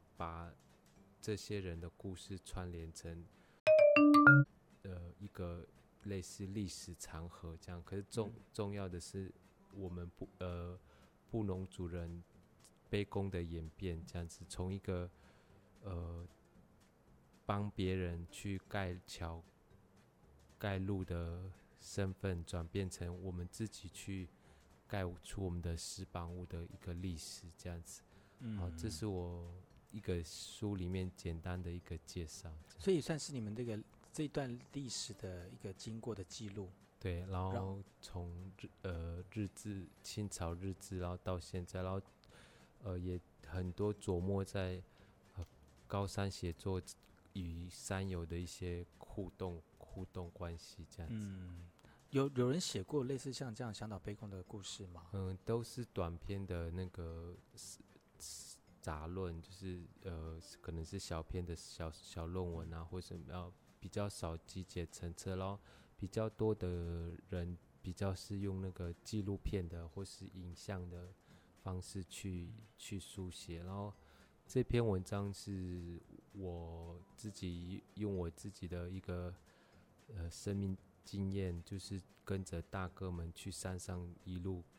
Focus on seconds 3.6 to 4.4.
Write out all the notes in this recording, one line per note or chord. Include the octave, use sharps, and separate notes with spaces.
D#5
D5
D4
D6
C#3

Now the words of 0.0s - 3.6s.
把这些人的故事串联成，